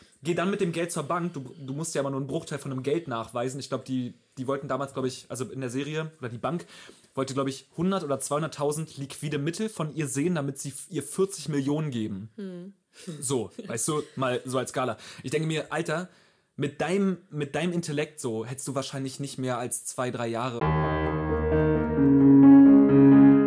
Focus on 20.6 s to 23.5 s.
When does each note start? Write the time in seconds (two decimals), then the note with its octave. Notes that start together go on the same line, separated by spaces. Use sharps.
20.61 D#2
20.84 D#3
21.07 D#2
21.29 A#3
21.52 D#3
21.75 A#3
21.97 C#3
22.20 C#3
22.43 C#4
22.66 G#3
22.89 C#3
23.11 G#3